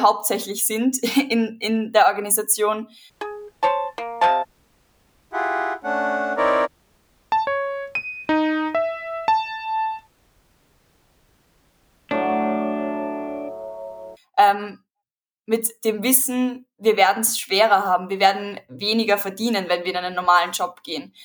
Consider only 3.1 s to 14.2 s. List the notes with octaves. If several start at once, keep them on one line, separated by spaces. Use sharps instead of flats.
G#4
C5 C#5 A5
A#3
C3 D#5 F5 A5
E4 F4 G4 G#4 F#5
A3 C#4 D4 F#5
C4 D#4 E4 A#4 C#5 D5
A5
C#5
D#7
D#4
E5
A5
A2 F#3 D4 C#5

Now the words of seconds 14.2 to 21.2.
ähm, mit dem Wissen, wir werden es schwerer haben, wir werden weniger verdienen, wenn wir in einen normalen Job gehen.